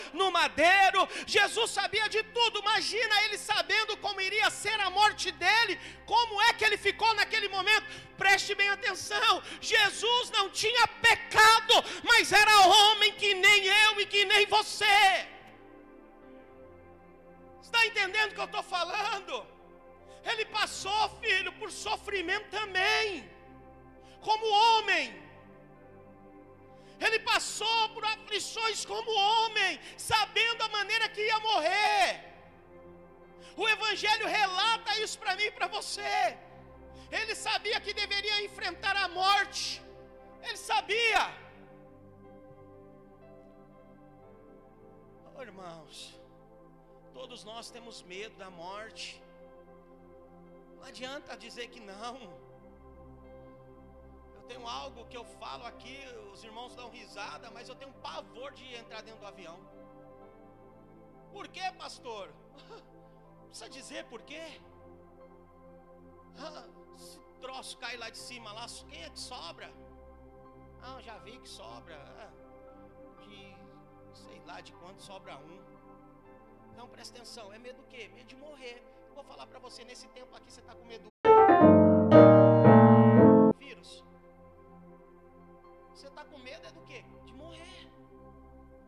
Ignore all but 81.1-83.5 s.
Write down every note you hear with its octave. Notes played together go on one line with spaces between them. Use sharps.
A4
G4
F4
G2 F3 A3 D#4
A#2 G3 A#3 D#4
A#2 A3
F2 D#3 A3